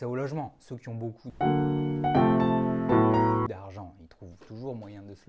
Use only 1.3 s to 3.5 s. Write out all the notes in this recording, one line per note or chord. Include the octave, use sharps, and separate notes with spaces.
D3 F#3 A#3 F#5
F#5
C3 F3 A3 G5
A5
A2 F#3 B3 A5
A#5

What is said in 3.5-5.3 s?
d'argent, ils trouvent toujours moyen de se